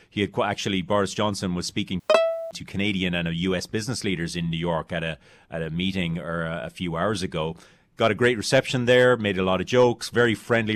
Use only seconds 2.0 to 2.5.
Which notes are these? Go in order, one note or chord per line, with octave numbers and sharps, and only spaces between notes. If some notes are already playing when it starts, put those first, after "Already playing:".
D#5
E5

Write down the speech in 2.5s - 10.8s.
to Canadian and U.S. business leaders in New York at a at a meeting or a, a few hours ago. Got a great reception there, made a lot of jokes, very friendly